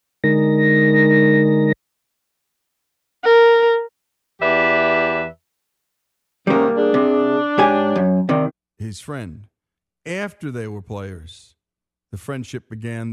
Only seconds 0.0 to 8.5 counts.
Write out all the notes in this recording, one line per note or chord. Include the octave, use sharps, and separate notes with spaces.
D3 G#3 D#4 A#4 A#6
A#4
E2 G4 B4 D5 E5
G#2 C3 D#3 G3 A#3 C#4
D4 G#4
C3
G#2 G4 C#5 G#5
F#2
C3 D#3 D5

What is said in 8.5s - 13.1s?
his friend. After they were players, the friendship began,